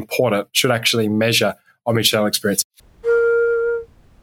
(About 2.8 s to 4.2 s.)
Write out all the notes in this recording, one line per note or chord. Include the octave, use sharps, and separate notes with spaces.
A#4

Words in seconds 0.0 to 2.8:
important, should actually measure omnichannel experience.